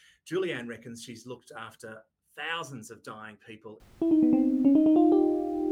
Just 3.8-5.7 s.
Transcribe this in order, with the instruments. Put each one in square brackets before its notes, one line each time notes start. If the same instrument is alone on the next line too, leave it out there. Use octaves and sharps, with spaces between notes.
[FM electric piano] E4
D#4
B3
C4
C#4
D#4
D#4
F4
G4